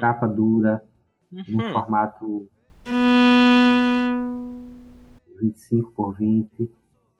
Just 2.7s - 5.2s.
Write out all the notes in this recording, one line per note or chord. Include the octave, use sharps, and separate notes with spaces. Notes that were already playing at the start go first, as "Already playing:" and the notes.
B3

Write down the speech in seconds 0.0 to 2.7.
capa dura, uhum. no formato